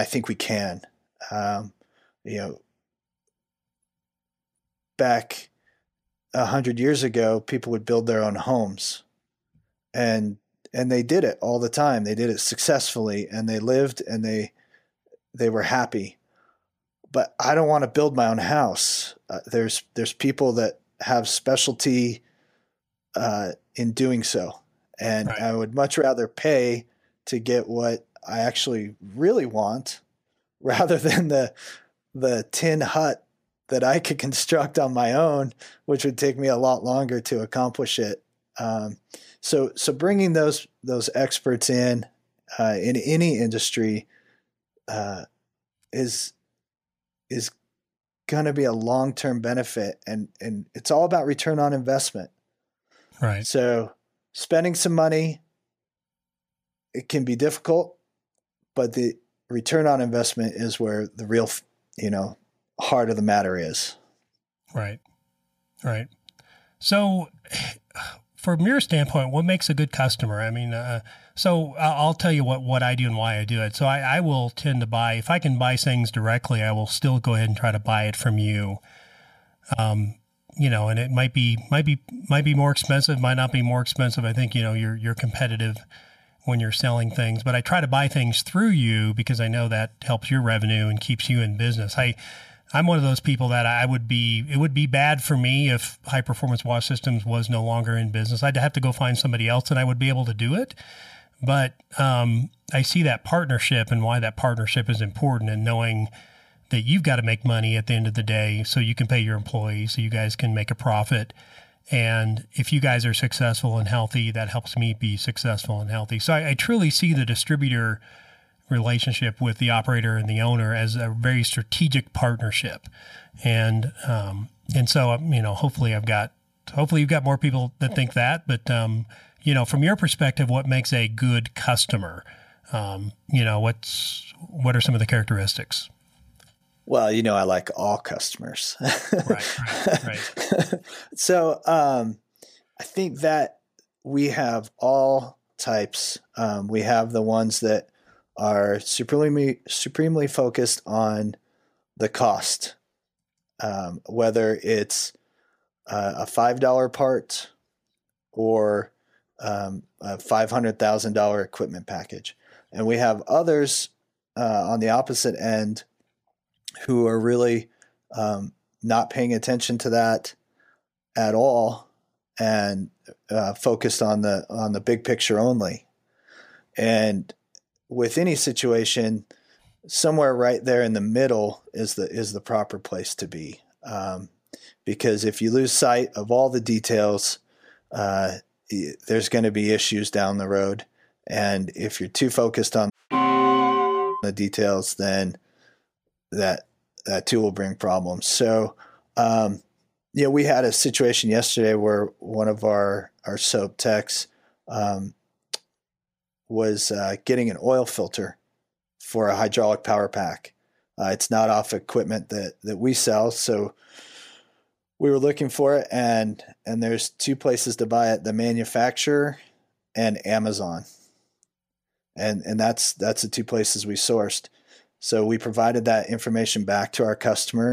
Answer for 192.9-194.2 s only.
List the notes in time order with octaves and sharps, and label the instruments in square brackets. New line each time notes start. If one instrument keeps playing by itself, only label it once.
[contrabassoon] C3 [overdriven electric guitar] G4 C#5 [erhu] F#5 [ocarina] C6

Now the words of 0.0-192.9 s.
think we can. Um, you know, back a hundred years ago, people would build their own homes, and and they did it all the time. They did it successfully, and they lived, and they they were happy. But I don't want to build my own house. Uh, there's there's people that have specialty uh, in doing so, and Right. I would much rather pay to get what I actually really want, rather than the the tin hut that I could construct on my own, which would take me a lot longer to accomplish it. Um, so so bringing those those experts in uh, in any industry uh, is is going to be a long term benefit, and and it's all about return on investment. Right. So spending some money, it can be difficult, but the return on investment is where the real, you know, heart of the matter is. Right. Right. So, from your standpoint, what makes a good customer? I mean, uh, so I'll tell you what, what I do and why I do it. So I, I will tend to buy, if I can buy things directly, I will still go ahead and try to buy it from you. Um, you know, and it might be, might be, might be more expensive, might not be more expensive. I think, you know, you're, you're competitive when you're selling things, but I try to buy things through you because I know that helps your revenue and keeps you in business. I, I'm one of those people that I would be, it would be bad for me if Hi-Performance Wash Systems was no longer in business. I'd have to go find somebody else and I would be able to do it. But um, I see that partnership and why that partnership is important and knowing that you've got to make money at the end of the day so you can pay your employees, so you guys can make a profit. And if you guys are successful and healthy, that helps me be successful and healthy. So I, I truly see the distributor relationship with the operator and the owner as a very strategic partnership. And um, and so um, you know, hopefully, I've got hopefully you've got more people that think that. But um, you know, from your perspective, what makes a good customer? Um, you know, what's what are some of the characteristics? Well, you know, I like all customers. right, right, right. so um, I think that we have all types. Um, we have the ones that are supremely supremely focused on the cost, um, whether it's uh, a five dollar part or um, a five hundred thousand dollar equipment package, and we have others uh, on the opposite end who are really um, not paying attention to that at all and uh, focused on the on the big picture only. And with any situation, somewhere right there in the middle is the is the proper place to be. Um, because if you lose sight of all the details, uh, there's going to be issues down the road. And if you're too focused on